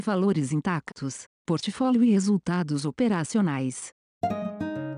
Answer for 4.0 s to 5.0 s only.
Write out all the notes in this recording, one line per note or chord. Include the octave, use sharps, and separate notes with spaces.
F5
G#3 D#5
G#3
D#4
C#3